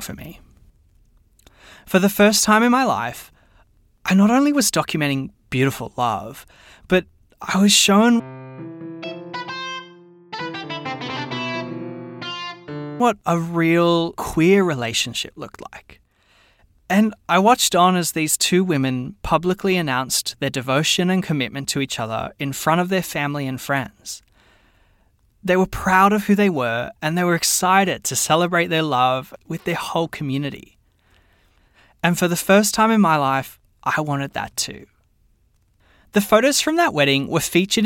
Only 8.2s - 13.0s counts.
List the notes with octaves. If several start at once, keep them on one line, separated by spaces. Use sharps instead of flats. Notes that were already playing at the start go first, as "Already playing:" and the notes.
Already playing: C3
E3
E3
F3 E5
B4
C5
A4
E3 B4
G4
D3
E4
C3 C4
B3
B2
C3 C4
D4
B2 E4
F3
E3
F3
F4
D3